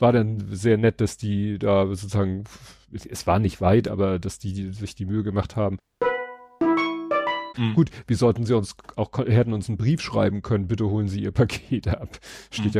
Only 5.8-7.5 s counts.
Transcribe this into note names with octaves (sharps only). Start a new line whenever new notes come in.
B4
E4
C#6
D5
B5